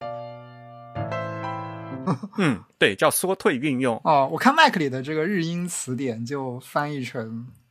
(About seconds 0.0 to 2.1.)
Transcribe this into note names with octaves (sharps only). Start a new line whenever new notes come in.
B2 D5 F5
A2 E3 D5 F5
C5 E5
G5 B5
C3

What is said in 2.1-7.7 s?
嗯，对，叫缩退运用。哦，我看 Mac 里的这个日英词典就翻译成